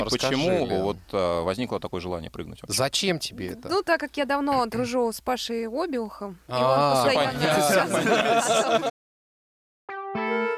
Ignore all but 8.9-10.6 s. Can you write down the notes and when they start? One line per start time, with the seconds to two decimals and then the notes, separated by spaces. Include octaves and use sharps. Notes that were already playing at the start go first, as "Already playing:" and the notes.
9.89 G4
10.15 A3 E4 A4 E5
10.28 A#4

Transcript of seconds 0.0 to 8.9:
Расскажи, почему Лен. вот э, возникло такое желание прыгнуть? вообще? Зачем тебе это? Ну, так как я давно дружу с Пашей Обиухом, и он А, постоянно